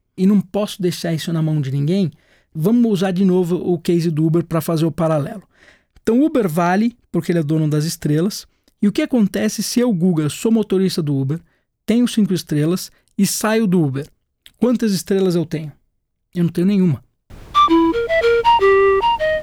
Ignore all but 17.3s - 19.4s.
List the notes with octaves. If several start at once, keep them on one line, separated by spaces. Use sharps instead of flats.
D6
E4
A#4
E5
A#4
A#5
G4
A#5
D#5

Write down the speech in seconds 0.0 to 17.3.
e não posso deixar isso na mão de ninguém, vamos usar de novo o case do Uber para fazer o paralelo. Então, o Uber vale porque ele é dono das estrelas. E o que acontece se eu, Google, sou motorista do Uber, tenho cinco estrelas e saio do Uber? Quantas estrelas eu tenho? Eu não tenho nenhuma.